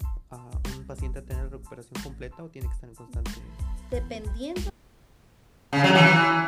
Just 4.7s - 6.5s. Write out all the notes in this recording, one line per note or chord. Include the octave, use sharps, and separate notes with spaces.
C#3
F#3
E3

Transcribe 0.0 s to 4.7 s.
a, un paciente a tener recuperación completa o tiene que estar en constante. Dependiendo